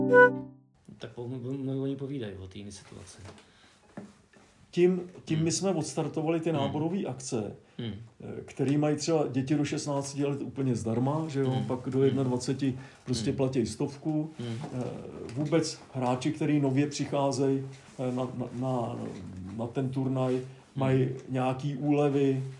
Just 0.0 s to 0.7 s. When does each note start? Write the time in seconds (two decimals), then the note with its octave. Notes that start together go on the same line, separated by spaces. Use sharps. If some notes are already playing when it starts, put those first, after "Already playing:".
Already playing: C3 G3 D4
0.10 B4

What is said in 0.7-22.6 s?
Tak oni povídají o té situaci tím, tím hmm. my jsme odstartovali ty hmm. náborové hmm. akce, hmm. které mají třeba děti do 16 let úplně zdarma, že jo, hmm. pak do 21 hmm. prostě hmm. platí stovku. Hmm. Eh, vůbec hráči, kteří nově přicházejí eh, na, na, na, na ten turnaj, hmm. mají nějaký úlevy.